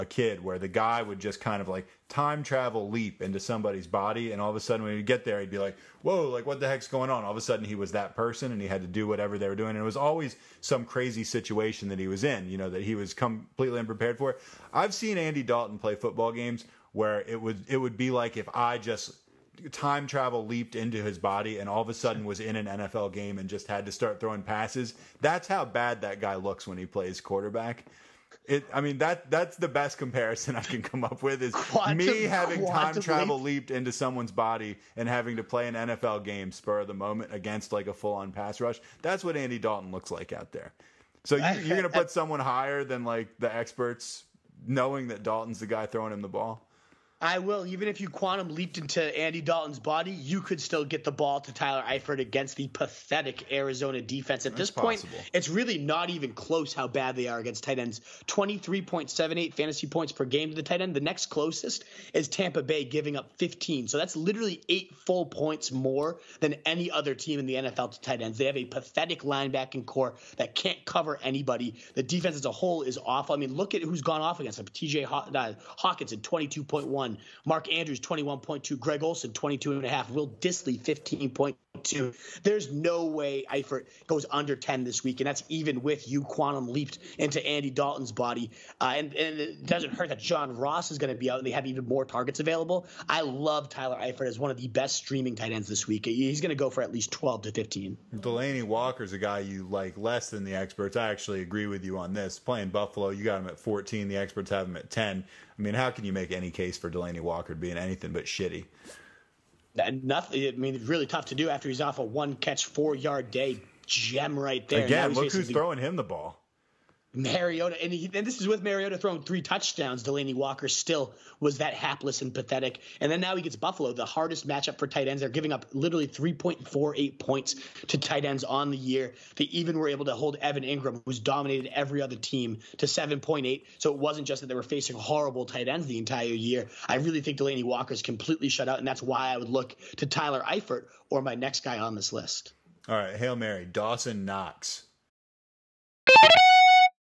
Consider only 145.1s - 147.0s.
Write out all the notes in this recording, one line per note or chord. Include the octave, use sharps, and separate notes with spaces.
C5
A5
D#5
E5
F#5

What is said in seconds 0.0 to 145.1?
kid, where the guy would just kind of like time travel leap into somebody's body, and all of a sudden when he'd get there, he'd be like, "Whoa, like what the heck's going on?" All of a sudden he was that person, and he had to do whatever they were doing, and it was always some crazy situation that he was in, you know, that he was completely unprepared for. I've seen Andy Dalton play football games where it would it would be like if I just time travel leaped into his body and all of a sudden was in an NFL game and just had to start throwing passes. That's how bad that guy looks when he plays quarterback. It, I mean that that's the best comparison I can come up with is quantum, me having time travel leap. leaped into someone's body and having to play an NFL game spur of the moment against like a full on pass rush. That's what Andy Dalton looks like out there. So you, you're going to put someone higher than like the experts, knowing that Dalton's the guy throwing him the ball. I will. Even if you quantum leaped into Andy Dalton's body, you could still get the ball to Tyler Eifert against the pathetic Arizona defense. At That's this point, possible. it's really not even close how bad they are against tight ends. 23.78 fantasy points per game to the tight end. The next closest is Tampa Bay giving up 15. So that's literally eight full points more than any other team in the NFL to tight ends. They have a pathetic linebacking core that can't cover anybody. The defense as a whole is awful. I mean, look at who's gone off against them. TJ Haw- uh, Hockenson, 22.1. Mark Andrews, 21.2. Greg Olsen, 22.5. Will Dissly, 15.2. There's no way Eifert goes under 10 this week, and that's even with you quantum leaped into Andy Dalton's body. Uh, and, and, it doesn't hurt that John Ross is going to be out and they have even more targets available. I love Tyler Eifert as one of the best streaming tight ends this week. He's going to go for at least 12 to 15. Delanie Walker's a guy you like less than the experts. I actually agree with you on this. Playing Buffalo, you got him at 14. The experts have him at 10. I mean, how can you make any case for Delanie Walker being anything but shitty? Nothing. I mean, it's really tough to do after he's off a one catch, four yard day gem right there. Again, look who's throwing him the ball. Mariota, and, he, and, this is with Mariota throwing three touchdowns. Delanie Walker still was that hapless and pathetic. And then now he gets Buffalo, the hardest matchup for tight ends. They're giving up literally 3.48 points to tight ends on the year. They even were able to hold Evan Engram, who's dominated every other team, to 7.8. So it wasn't just that they were facing horrible tight ends the entire year. I really think Delanie Walker's completely shut out, and that's why I would look to Tyler Eifert or my next guy on this list. All right, Hail Mary, Dawson Knox.